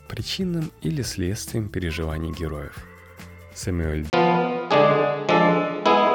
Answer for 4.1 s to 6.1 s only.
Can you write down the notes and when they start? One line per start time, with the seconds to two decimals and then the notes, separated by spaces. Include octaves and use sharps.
4.13 F3 B3 F4
4.71 D3 G#3 D4 G#4
5.29 F3 G#3 D4 A4
5.86 G#3 B3 E4 G#4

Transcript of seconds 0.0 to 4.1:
причинным или следствием переживаний героев. Сэмюэль